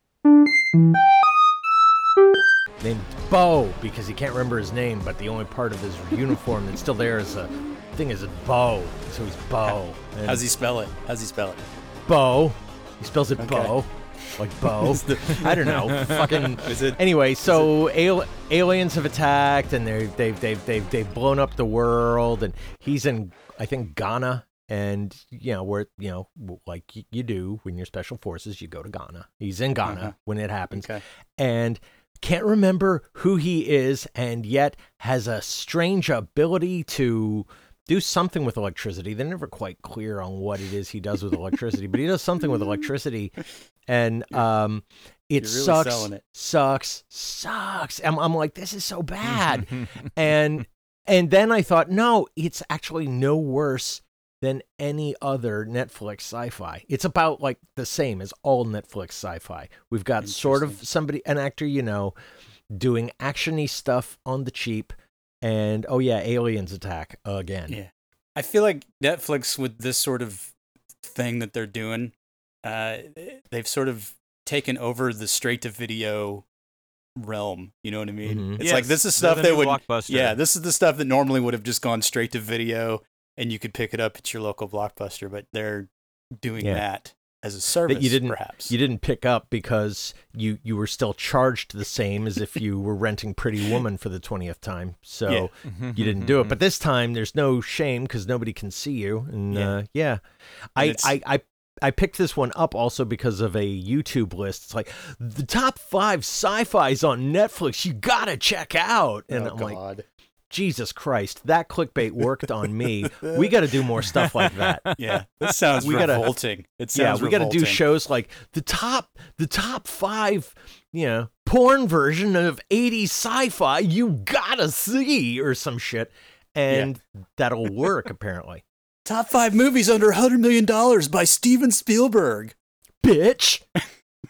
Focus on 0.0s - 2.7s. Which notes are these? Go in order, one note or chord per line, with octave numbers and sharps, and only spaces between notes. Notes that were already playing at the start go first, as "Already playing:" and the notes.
D4
C7
E3
G5
D#6
E6
G4
G6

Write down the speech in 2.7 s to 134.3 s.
named Bo because he can't remember his name, but the only part of his uniform that's still there is a thing is a bow. So he's Bo. And How's he spell it? How's he spell it? Bo. He spells it Okay. Bo. Like Bo. I don't know. Fucking. Is it? Anyway, so al- aliens have attacked and they're, they've, they've, they've, they've blown up the world. And he's in, I think, Ghana. And, you know, where, you know, like you do when you're special forces, you go to Ghana. He's in Ghana Uh-huh. when it happens. Okay. And can't remember who he is and yet has a strange ability to do something with electricity. They're never quite clear on what it is he does with electricity, but he does something with electricity. And um, it really sucks, it. sucks, sucks. I'm, I'm like, this is so bad. and and then I thought, no, it's actually no worse than any other Netflix sci-fi. It's about like the same as all Netflix sci-fi. We've got sort of somebody, an actor you know, doing actiony stuff on the cheap, and oh yeah, aliens attack again. Yeah. I feel like Netflix with this sort of thing that they're doing, uh, they've sort of taken over the straight to video realm. You know what I mean? Mhm. It's like this is stuff the that would Blockbuster. Yeah, this is the stuff that normally would have just gone straight to video and you could pick it up at your local blockbuster, but they're doing Yeah. that as a service you didn't- perhaps. You didn't pick up because you you were still charged the same as if you were renting Pretty Woman for the twentieth time. So Yeah. you didn't do it. But this time, there's no shame because nobody can see you. And Yeah. yeah, uh, yeah. I, I I I picked this one up also because of a YouTube list. It's like the top five sci-fi's on Netflix. You gotta check out. And oh, I'm like, God. Jesus Christ, that clickbait worked on me. we got to do more stuff like that. yeah, this sounds We gotta- revolting. It yeah, we got to do shows like the top, the top five, you know, porn version of 80s sci-fi you gotta see or some shit, and that'll work apparently. Top five movies under $100 million by Steven Spielberg. Bitch.